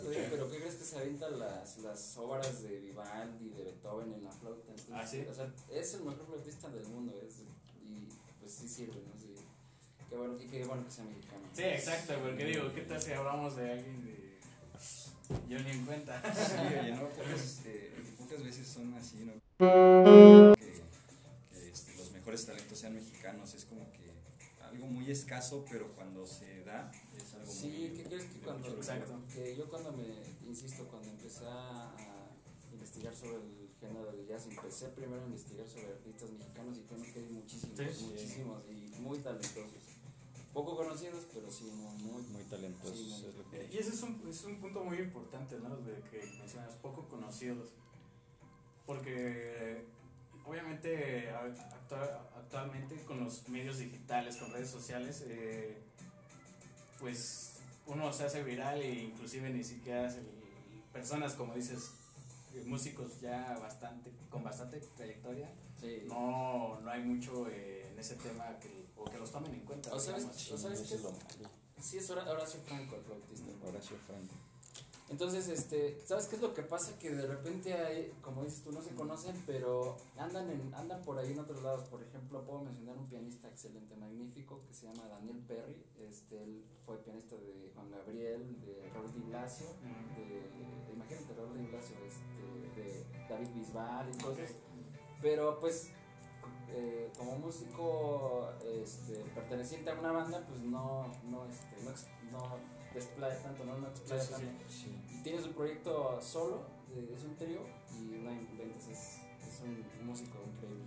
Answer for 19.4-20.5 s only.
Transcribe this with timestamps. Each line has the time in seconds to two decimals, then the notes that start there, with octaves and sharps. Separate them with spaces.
19.61 F#3
20.05 G#3